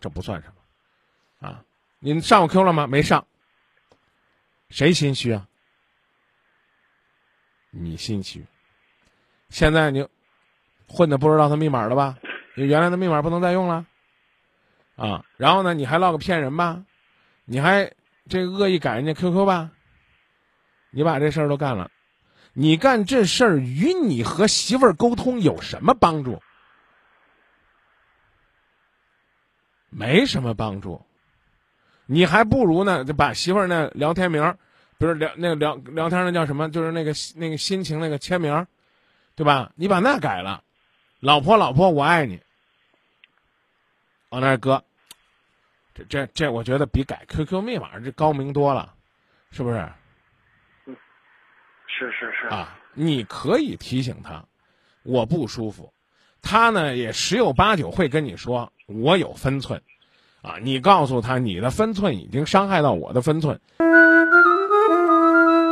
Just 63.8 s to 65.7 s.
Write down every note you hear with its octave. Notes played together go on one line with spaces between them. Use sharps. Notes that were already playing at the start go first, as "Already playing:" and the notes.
Already playing: E4
F#6
F4 F6
F4 D#6
E6
G4
G#4 D#6
A4
E4
F4
E4 D#6
E6
F6
E6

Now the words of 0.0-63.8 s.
这不算什么，啊，你上我 Q 了吗？没上，谁心虚啊？你心虚，现在你混的不知道他密码了吧？你原来的密码不能再用了，啊，然后呢，你还落个骗人吧？你还 这个恶意改人家 QQ 吧？你把这事儿都干了，你干这事儿与你和媳妇儿沟通有什么帮助？没什么帮助，你还不如呢，就把媳妇儿那聊天名儿。比如聊那个聊聊天那叫什么？就是那个那个心情那个签名，对吧？你把那改了，老婆老婆我爱你，往那儿搁。这这这，我觉得比改 QQ 密码这高明多了，是不是？嗯，是是是啊，你可以提醒他，我不舒服，他呢也十有八九会跟你说我有分寸，啊，你告诉他你的分寸已经伤害到我的分寸。